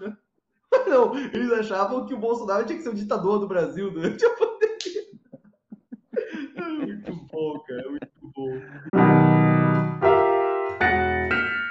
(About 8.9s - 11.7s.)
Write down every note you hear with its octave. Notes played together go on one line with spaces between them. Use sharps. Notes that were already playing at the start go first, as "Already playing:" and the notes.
B2 D#3 F#3 G3
F4 G4 A#4 E5 F5
E1 F#4 F#6 A6 A#6 C#7
F6 G6 B6 C#7 E7